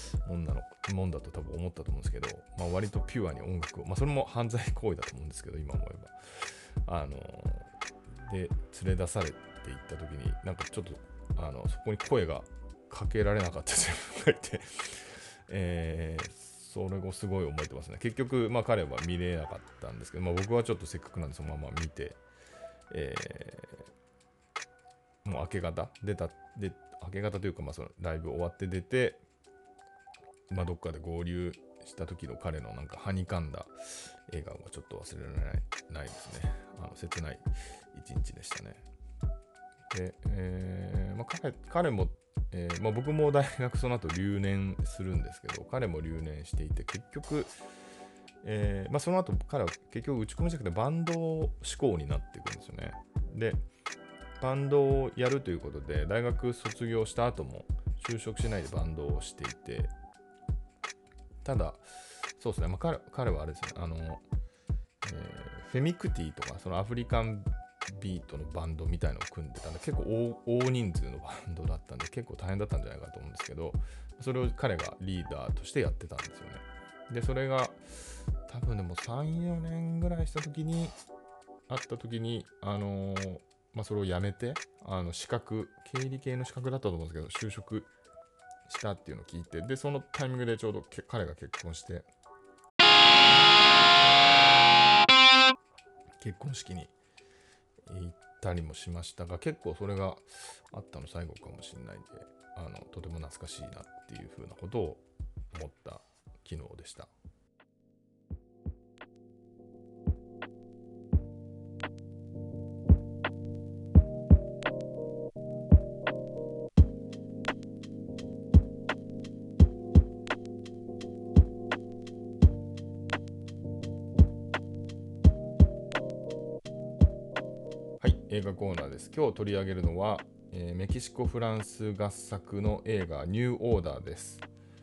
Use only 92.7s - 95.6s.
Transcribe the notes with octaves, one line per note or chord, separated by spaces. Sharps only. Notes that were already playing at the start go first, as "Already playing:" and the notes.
F4 G#4
C4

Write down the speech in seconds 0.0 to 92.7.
もんなのもんだと多分思ったと思うんですけど、まあ、割とピュアに音楽を、まあ、それも犯罪行為だと思うんですけど、今思えば。あので、連れ出されていった時に、なんかちょっと、あのそこに声がかけられなかった自分がいて、えーそれをすごい覚えてますね。結局、まあ彼は見れなかったんですけど、まあ僕はちょっとせっかくなんでそのまま見て、えーもう明け方、出た、で明け方というか、まあそのライブ終わって出て、まあどっかで合流した時の彼のなんかはにかんだ笑顔がちょっと忘れられないないですね。あの切ない一日でしたね。で、えーまあ、彼彼も、えーまあ、僕も大学その後留年するんですけど、彼も留年していて、結局、えーまあ、その後彼は結局打ち込みじゃなくてバンド志向になっていくんですよね。で、バンドをやるということで、大学卒業した後も就職しないでバンドをしていて、ただ、そうですね、まあ、彼彼はあれですね、あの、えーフェミクティとか、そのアフリカンビートのバンドみたいのを組んでたんで、結構大人数のバンドだったんで、結構大変だったんじゃないかと思うんですけど、それを彼がリーダーとしてやってたんですよね。で、それが、多分でも3、4年ぐらいした時に、会った時に、あのーまあ、それを辞めて、あの資格、経理系の資格だったと思うんですけど、就職したっていうのを聞いて、で、そのタイミングでちょうど彼が結婚して、